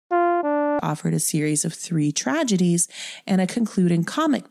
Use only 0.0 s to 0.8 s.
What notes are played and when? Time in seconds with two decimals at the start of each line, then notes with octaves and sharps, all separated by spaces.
0.12 F4
0.43 D4